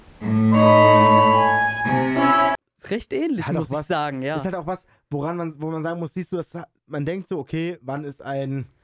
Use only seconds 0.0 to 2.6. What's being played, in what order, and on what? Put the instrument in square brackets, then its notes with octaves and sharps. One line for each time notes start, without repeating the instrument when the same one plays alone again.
[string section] A2
[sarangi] D#4 [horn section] A4 C#5 B5
[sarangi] G#5
[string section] C3
[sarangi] C#4 [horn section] E4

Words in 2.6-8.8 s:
recht ähnlich, Halt muss ich was- sagen, ja. ist halt auch was, woran man, wo man sagen muss, siehst du, das, man denkt so, okay, wann ist ein